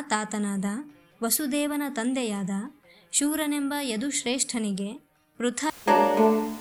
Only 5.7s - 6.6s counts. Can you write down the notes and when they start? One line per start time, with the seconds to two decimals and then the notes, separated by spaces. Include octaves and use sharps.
5.87 F#3 G#3 A#3 D4
6.17 D3 A3